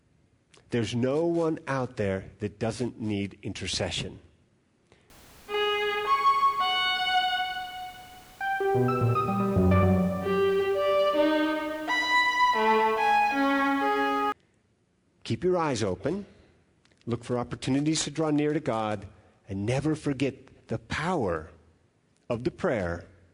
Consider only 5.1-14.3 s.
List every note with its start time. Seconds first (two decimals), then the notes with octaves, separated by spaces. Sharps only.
5.49 G#4
6.06 C#6
6.61 F#5
8.41 G5
8.60 G4
8.74 B2
8.88 E6
9.01 A#2
9.15 D#6
9.28 G3
9.40 G3
9.56 F#2
9.71 D5
9.83 F#3
10.23 G4
10.75 D5
11.16 D#4
11.88 B5
12.56 A3
12.98 G#5
13.34 C#4
13.80 G#4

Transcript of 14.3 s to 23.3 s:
Keep your eyes open. Look for opportunities to draw near to God and never forget the power of the prayer